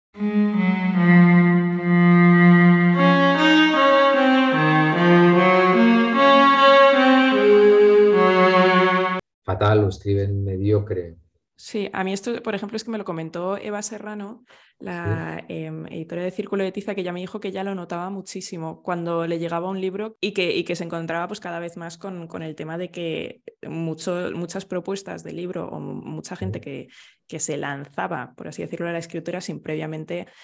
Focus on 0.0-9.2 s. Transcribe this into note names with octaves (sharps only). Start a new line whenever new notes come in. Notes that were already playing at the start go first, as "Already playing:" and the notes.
G#3
F#3
F3
F3
C#4
D#4
C#4
C4
D#3
F3
F#3
A#3
C#4
C#4
C4
G#3
F#3